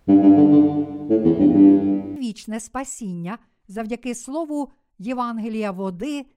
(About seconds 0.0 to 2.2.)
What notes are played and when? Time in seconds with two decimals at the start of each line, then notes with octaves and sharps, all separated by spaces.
0.08 G2
0.23 G2
0.36 D3
0.52 D3
1.10 A2
1.25 E2
1.39 G2
1.53 G2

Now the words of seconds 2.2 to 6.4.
вічне спасіння завдяки Слову Євангелія води